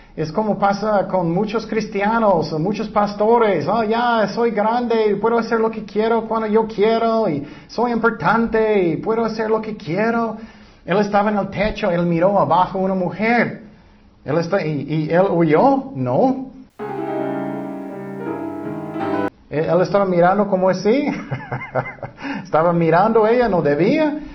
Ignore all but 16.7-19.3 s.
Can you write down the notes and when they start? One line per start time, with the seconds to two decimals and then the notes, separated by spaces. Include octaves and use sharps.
16.79 C#2 G#4
16.89 G4
16.98 E4
17.06 D#4 G4
17.16 C#3 G3
17.53 C#2
17.89 C#3 G3
18.20 A#4
18.26 G2 E4 G#4
18.63 D#3 G#3
18.94 E4
19.00 G2 D#4 G4
19.13 B4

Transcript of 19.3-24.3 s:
Él estaba mirando como así. estaba mirando ella, no debía.